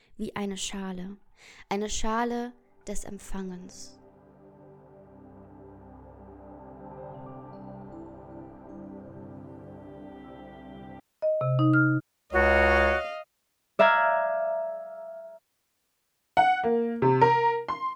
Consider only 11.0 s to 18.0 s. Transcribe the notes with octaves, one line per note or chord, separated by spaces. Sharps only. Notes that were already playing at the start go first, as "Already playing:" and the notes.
D#5
C3
D#4
F6
C#2 F#4 C#5 D#5 F5
D5 E5 F5 A#5 F#6 G#6
F#5
A#3
C3
A#4
C6